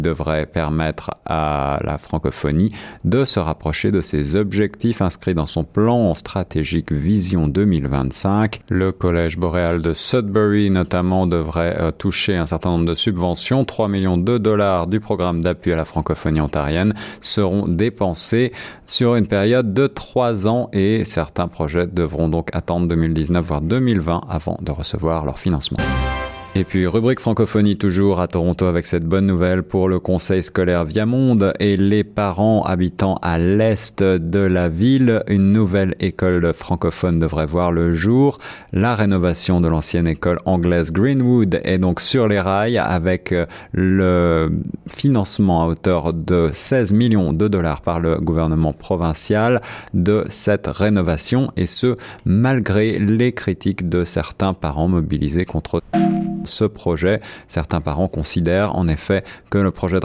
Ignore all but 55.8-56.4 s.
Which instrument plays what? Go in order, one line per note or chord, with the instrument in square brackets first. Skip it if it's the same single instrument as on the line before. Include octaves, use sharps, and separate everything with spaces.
[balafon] E3 G3 A#3 E4 F5